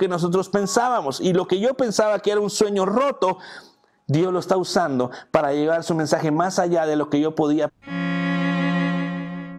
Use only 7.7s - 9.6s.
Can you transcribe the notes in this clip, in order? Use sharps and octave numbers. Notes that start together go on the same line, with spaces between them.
F3 C#4